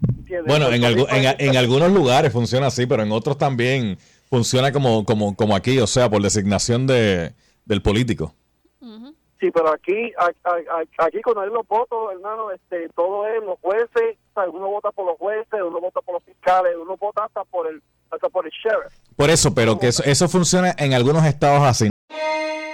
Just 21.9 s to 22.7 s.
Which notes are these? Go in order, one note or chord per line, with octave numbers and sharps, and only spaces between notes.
D#4 C7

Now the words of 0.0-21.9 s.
¿entiendes? Bueno, en, en algunos lugares funciona así, pero en otros también funciona como, como, como aquí, o sea, por designación de, del político. Sí, pero aquí, aquí cuando hay los votos, hermano, este, todo es los jueces, uno vota por los jueces, uno vota por los fiscales, uno vota hasta por el, hasta por el sheriff. Por eso, pero que eso, eso funciona en algunos estados así.